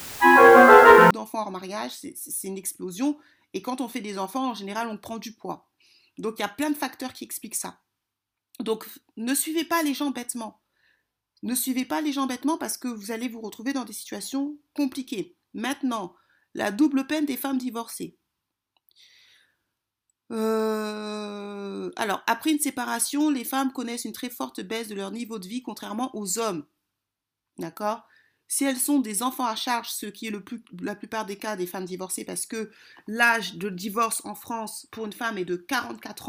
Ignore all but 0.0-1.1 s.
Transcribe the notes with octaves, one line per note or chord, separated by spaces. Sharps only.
C4 F4 G#5 B5
A#4 C5 C#5 F5 G5
B3 C5
G#4 B4 E5 F5 A5
F4 A#4
F3 A3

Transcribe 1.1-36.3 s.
d'enfants hors mariage, c'est une explosion. Et quand on fait des enfants, en général, on prend du poids. Donc il y a plein de facteurs qui expliquent ça. Donc ne suivez pas les gens bêtement. Ne suivez pas les gens bêtement parce que vous allez vous retrouver dans des situations compliquées. Maintenant, la double peine des femmes divorcées. Euh, alors, après une séparation, les femmes connaissent une très forte baisse de leur niveau de vie, contrairement aux hommes. D'accord? Si elles sont des enfants à charge, ce qui est le plus, la plupart des cas des femmes divorcées, parce que l'âge de divorce en France pour une femme est de 44